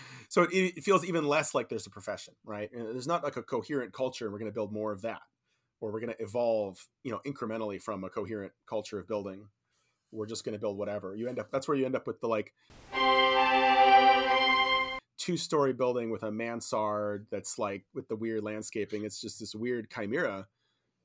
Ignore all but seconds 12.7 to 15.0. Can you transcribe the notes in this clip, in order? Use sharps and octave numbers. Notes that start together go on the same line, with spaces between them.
C4 G4 C6
A5
G5
C6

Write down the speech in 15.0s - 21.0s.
two story building with a mansard that's like with the weird landscaping. It's just this weird chimera